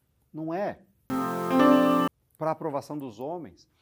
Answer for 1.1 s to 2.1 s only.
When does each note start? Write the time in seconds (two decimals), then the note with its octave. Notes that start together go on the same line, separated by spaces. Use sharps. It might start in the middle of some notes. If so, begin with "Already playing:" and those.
Already playing: C3 F3 A3 C4
1.50 C4
1.59 D4